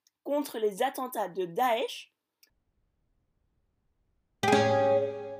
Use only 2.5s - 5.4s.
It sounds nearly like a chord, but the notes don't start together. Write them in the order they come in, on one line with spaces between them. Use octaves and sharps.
G4 G#4 C#4